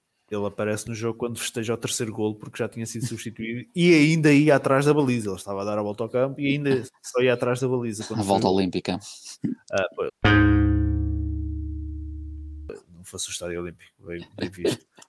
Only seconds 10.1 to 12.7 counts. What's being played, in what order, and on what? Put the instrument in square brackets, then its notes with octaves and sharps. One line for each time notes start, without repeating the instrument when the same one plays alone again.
[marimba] D2 D#4 G6 [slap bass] G#2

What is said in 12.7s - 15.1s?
não fosse o estádio olímpico, bem, bem visto.